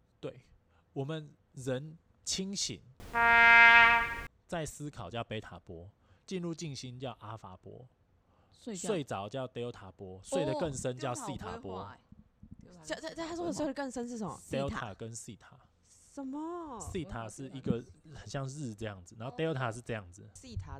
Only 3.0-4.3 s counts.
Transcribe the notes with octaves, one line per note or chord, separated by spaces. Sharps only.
A#3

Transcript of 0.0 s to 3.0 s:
对，我们人清醒